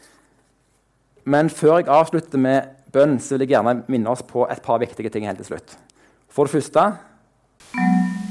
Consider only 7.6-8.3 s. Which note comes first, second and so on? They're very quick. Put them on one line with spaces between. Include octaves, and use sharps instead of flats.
B3 F#3 G#3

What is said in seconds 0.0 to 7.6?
Men før jeg avslutter med bønn, så vil jeg gjerne minne oss på et par viktige ting helt til slutt. For det første